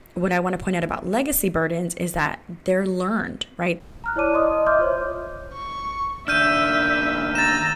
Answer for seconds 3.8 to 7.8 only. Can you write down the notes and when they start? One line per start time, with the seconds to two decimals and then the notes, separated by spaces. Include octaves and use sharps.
4.04 A#5 F6 F#6
4.16 E4 C#5 D5 A5 D6 D#7
4.33 D#5 C6 D6 D#6
4.52 D#5
4.66 D#5 E5 C6 D6 F6 G6
4.79 F4 C5 C#5
5.53 C#6
6.28 D#2 D4 E5 F6 G6 D#7
7.35 A#5 E6 A6 E7